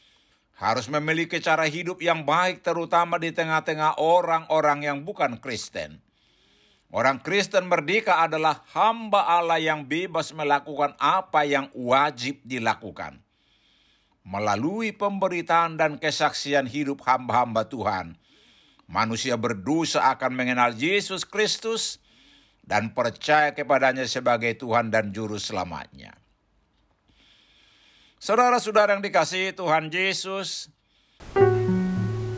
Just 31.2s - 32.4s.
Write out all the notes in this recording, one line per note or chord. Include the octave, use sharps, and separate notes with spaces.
G4
A2 F#4
F#3
A2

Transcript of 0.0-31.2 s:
Harus memiliki cara hidup yang baik terutama di tengah-tengah orang-orang yang bukan Kristen. Orang Kristen merdeka adalah hamba Allah yang bebas melakukan apa yang wajib dilakukan melalui pemberitaan dan kesaksian hidup hamba-hamba Tuhan, manusia berdosa akan mengenal Yesus Kristus dan percaya kepadanya sebagai Tuhan dan Juru Selamatnya. Saudara-saudara yang dikasihi Tuhan Yesus,